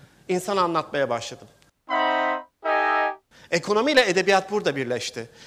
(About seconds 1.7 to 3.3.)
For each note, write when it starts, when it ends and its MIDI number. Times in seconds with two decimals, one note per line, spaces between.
1.90 2.37 60
1.90 2.37 63
1.90 2.37 72
1.90 2.37 76
1.90 2.37 78
1.90 2.37 83
2.65 3.08 63
2.65 3.08 67
2.65 3.08 69
2.65 3.08 75
2.65 3.08 76
2.65 3.08 80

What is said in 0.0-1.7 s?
insan anlatmaya başladım.